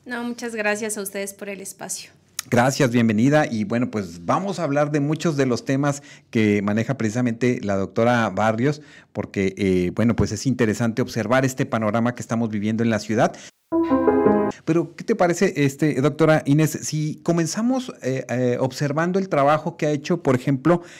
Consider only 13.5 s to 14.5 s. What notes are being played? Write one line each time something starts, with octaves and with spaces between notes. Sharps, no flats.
E4
C4
G#4
G#3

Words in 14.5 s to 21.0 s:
Pero, ¿qué te parece, este, doctora Inés, si comenzamos eh, eh, observando el trabajo que ha hecho, por ejemplo,